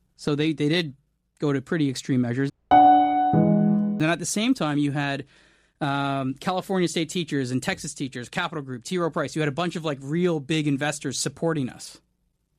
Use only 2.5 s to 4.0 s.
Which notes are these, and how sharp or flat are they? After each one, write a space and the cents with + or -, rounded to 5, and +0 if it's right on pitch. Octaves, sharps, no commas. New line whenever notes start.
D4 +0 F#5 +0
E3 +0 G#3 +0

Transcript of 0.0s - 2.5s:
So they they did go to pretty extreme measures.